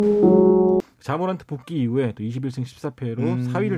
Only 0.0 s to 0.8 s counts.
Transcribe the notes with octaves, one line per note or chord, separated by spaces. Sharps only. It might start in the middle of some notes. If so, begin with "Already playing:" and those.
Already playing: G#3
F#3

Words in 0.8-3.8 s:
자 모란트 복귀 이후에 또 21승 14패로 음. 4위를